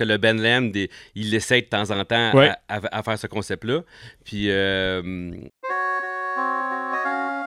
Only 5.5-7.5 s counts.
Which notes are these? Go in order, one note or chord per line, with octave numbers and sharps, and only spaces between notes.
C5
F#4 C#5
F#4
C4
F#4
D#5
C#4 F5